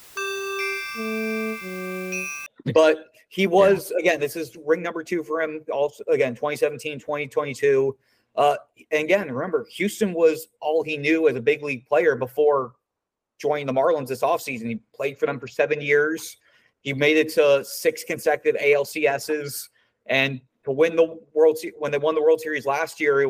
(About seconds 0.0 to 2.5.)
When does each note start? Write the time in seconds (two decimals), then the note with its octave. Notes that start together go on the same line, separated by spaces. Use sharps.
0.17 G4 D6 G6 E7
0.59 C7 D7
0.96 A3
1.63 F#3
2.12 D#7 E7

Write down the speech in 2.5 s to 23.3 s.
but he was yeah. again. This is ring number two for him. Also, again, 2017, 2022. Uh, and again, remember, Houston was all he knew as a big league player before joining the Marlins this offseason. He played for them for seven years. He made it to six consecutive ALCSs, and to win the World Se- when they won the World Series last year, it